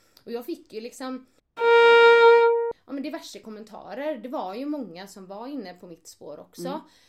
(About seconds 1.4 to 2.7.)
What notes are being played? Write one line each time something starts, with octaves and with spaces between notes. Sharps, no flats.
A#4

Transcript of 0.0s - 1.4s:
Och jag fick ju liksom